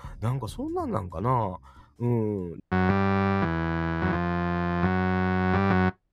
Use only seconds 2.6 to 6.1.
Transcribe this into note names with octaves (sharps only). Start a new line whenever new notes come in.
F#2
G2
E2
F#2
F2
F#2
G2
F#2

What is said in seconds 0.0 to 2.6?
なんかそんなんなんかな。うん。